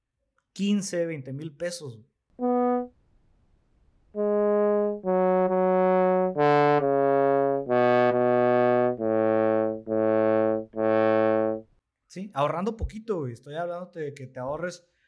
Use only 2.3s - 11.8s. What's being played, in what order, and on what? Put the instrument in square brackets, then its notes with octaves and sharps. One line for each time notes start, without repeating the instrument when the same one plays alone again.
[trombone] B3
G#3
F#3
F#3
D3
C#3
B2
B2
A2
A2
A2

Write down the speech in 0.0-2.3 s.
15, 20 mil pesos.